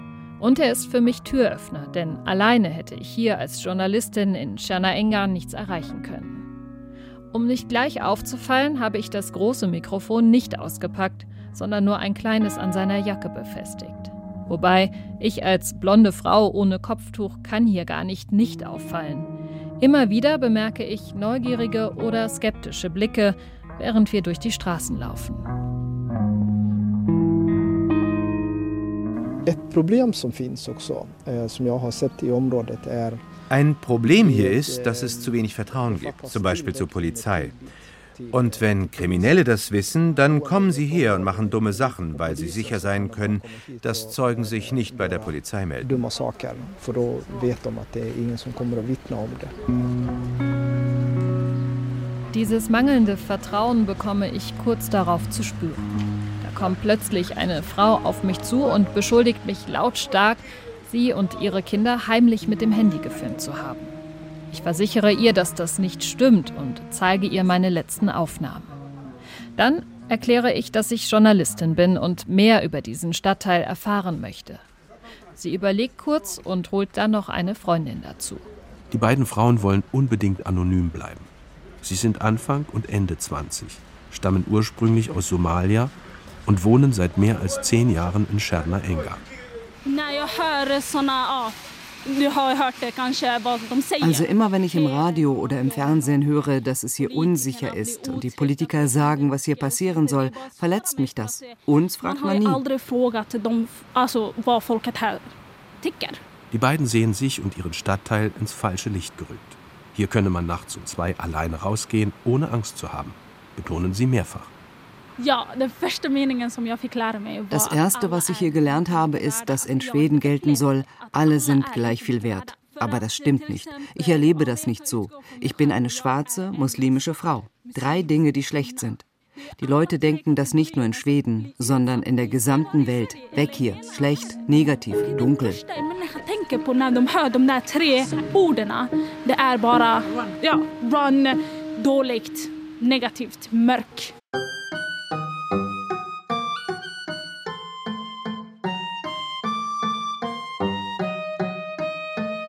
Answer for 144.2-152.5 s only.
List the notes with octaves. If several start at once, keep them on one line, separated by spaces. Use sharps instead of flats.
C3 G6
D#4 F#6
D#3 D#6
G2
F#4
A#3 D6
F#6
F#4
G6
F#6
D#4 F#6
A4 C6
A3
A3
F#3 A#5
D#4 C6
A3 D6
A3
A#3 C6
G2 A#5
F#3 D#5
F#3 D#5
D#4 D#5
A3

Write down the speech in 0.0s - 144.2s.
Und er ist für mich Türöffner, denn alleine hätte ich hier als Journalistin in Engar nichts erreichen können. Um nicht gleich aufzufallen, habe ich das große Mikrofon nicht ausgepackt, sondern nur ein kleines an seiner Jacke befestigt. Wobei ich als blonde Frau ohne Kopftuch kann hier gar nicht nicht auffallen. Immer wieder bemerke ich neugierige oder skeptische Blicke, während wir durch die Straßen laufen. Eh, ein Problem hier ist, dass es zu wenig Vertrauen gibt, zum Beispiel zur Polizei. Und wenn Kriminelle das wissen, dann kommen sie her und machen dumme Sachen, weil sie sicher sein können, dass Zeugen sich nicht bei der Polizei melden. Dieses mangelnde Vertrauen bekomme ich kurz darauf zu spüren. Da kommt plötzlich eine Frau auf mich zu und beschuldigt mich lautstark, sie und ihre Kinder heimlich mit dem Handy gefilmt zu haben. Ich versichere ihr, dass das nicht stimmt und zeige ihr meine letzten Aufnahmen. Dann erkläre ich, dass ich Journalistin bin und mehr über diesen Stadtteil erfahren möchte. Sie überlegt kurz und holt dann noch eine Freundin dazu. Die beiden Frauen wollen unbedingt anonym bleiben. Sie sind Anfang und Ende 20, stammen ursprünglich aus Somalia und wohnen seit mehr als zehn Jahren in Scherna Enga. Also immer wenn ich im Radio oder im Fernsehen höre, dass es hier unsicher ist und die Politiker sagen, was hier passieren soll, verletzt mich das. Uns fragt man nie. Die beiden sehen sich und ihren Stadtteil ins falsche Licht gerückt. Hier könne man nachts um zwei alleine rausgehen, ohne Angst zu haben, betonen sie mehrfach. Das Erste, was ich hier gelernt habe, ist, dass in Schweden gelten soll, alle sind gleich viel wert. Aber das stimmt nicht. Ich erlebe das nicht so. Ich bin eine schwarze, muslimische Frau. Drei Dinge, die schlecht sind. Die Leute denken das nicht nur in Schweden, sondern in der gesamten Welt. Weg hier. Schlecht, negativ, dunkel. negativt, mörk.